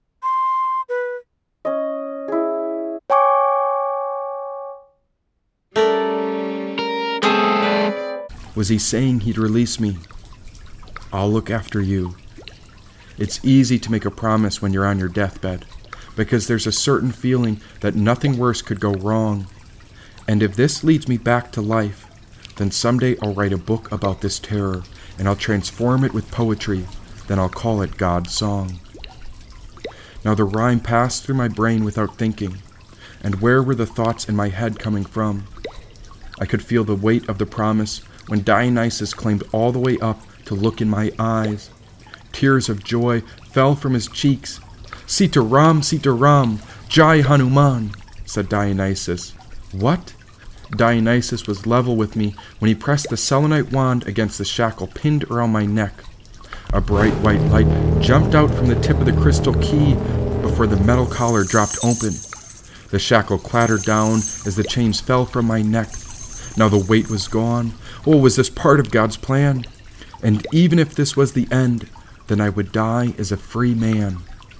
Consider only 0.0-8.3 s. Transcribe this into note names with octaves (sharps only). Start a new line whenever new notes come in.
C6
B4
C#4 D#5
E4 G#4
C#5 G5 G#5 C#6 D6
G3 A3 C#4 A#4 D5
A#4
G#3 B3 C4 G#4 A4 C#5
B4 D5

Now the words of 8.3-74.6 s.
Was he saying he'd release me? I'll look after you. It's easy to make a promise when you're on your deathbed, because there's a certain feeling that nothing worse could go wrong. And if this leads me back to life, then someday I'll write a book about this terror, and I'll transform it with poetry, then I'll call it God's Song. Now the rhyme passed through my brain without thinking, and where were the thoughts in my head coming from? I could feel the weight of the promise when Dionysus climbed all the way up to look in my eyes. Tears of joy fell from his cheeks. Sita Ram, Sita Ram, Jai Hanuman, said Dionysus. What? Dionysus was level with me when he pressed the selenite wand against the shackle pinned around my neck. A bright white light jumped out from the tip of the crystal key before the metal collar dropped open. The shackle clattered down as the chains fell from my neck. Now the weight was gone. Oh, was this part of God's plan? And even if this was the end, then I would die as a free man.